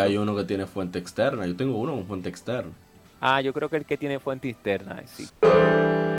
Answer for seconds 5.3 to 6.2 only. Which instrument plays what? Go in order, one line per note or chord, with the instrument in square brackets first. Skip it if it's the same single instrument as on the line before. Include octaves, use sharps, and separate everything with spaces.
[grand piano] E3 G3 D4 G4 C5 [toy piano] A4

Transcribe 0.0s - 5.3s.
hay 2. uno que tiene fuente externa. Yo tengo uno con fuente externa. Ah, yo creo que el que tiene fuente externa, sí,